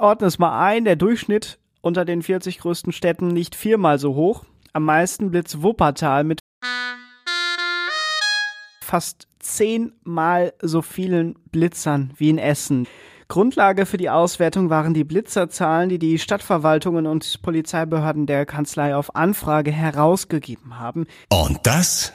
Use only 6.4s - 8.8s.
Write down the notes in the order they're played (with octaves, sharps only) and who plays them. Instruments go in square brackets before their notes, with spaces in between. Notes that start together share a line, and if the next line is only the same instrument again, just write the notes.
[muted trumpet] B3
F4
F4
D#5
G#5